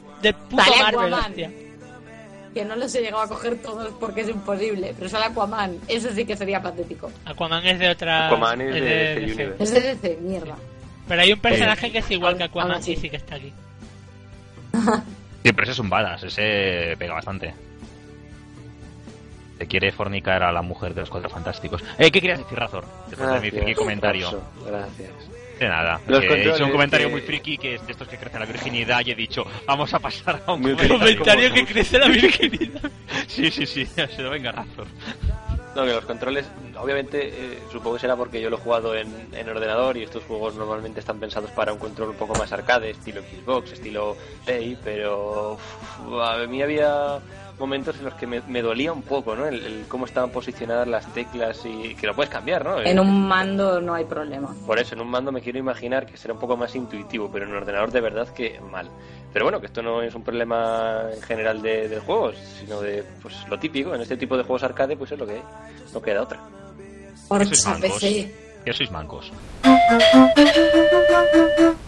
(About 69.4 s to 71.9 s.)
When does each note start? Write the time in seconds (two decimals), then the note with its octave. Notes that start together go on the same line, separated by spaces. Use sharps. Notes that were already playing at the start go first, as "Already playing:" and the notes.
69.64 C4 F5
69.88 A#3
69.99 E5
70.12 C4
70.36 D4 D5
70.45 E5
70.53 E4 D5
70.73 E4
70.91 F4
71.09 F4
71.33 E4
71.57 E4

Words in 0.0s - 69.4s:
del puto Sale Marvel, Aquaman. hostia. Que no los he llegado a coger todos porque es imposible, pero sale Aquaman, eso sí que sería patético. Aquaman es de otra. Aquaman es de DC DC. Universe. Es de DC, mierda. Pero hay un personaje que es igual que Aquaman y sí que está aquí. Siempre ese es un badass, ese pega bastante. Te quiere fornicar a la mujer de los cuatro fantásticos. Eh, ¿Qué querías decir, Razor? Después de mi Gracias, friki comentario. Gracias. De nada. Los he hecho un comentario que- muy friki que es de estos que crece la virginidad y he dicho, vamos a pasar a un comentario. Comentario que crece la virginidad. Sí, sí, sí, se lo venga Razor. No, que los controles, obviamente, eh, supongo que será porque yo lo he jugado en, en ordenador y estos juegos normalmente están pensados para un control un poco más arcade, estilo Xbox, estilo Play, pero uf, a mí había momentos en los que me, me dolía un poco, ¿no? El, el cómo estaban posicionadas las teclas y que lo puedes cambiar, ¿no? En un mando no hay problema. Por eso, en un mando me quiero imaginar que será un poco más intuitivo, pero en un ordenador de verdad que mal. Pero bueno, que esto no es un problema en general de, del juego, sino de pues lo típico. En este tipo de juegos arcade, pues es lo que hay. No queda otra. mancos. PC. Que sois mancos.